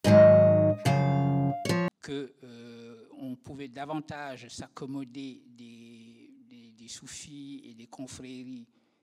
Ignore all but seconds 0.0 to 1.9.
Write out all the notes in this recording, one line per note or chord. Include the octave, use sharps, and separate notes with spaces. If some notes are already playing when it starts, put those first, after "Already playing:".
G#2 D#3 F#3 D#5
F#2 C#3 F3 F5
F3 C#5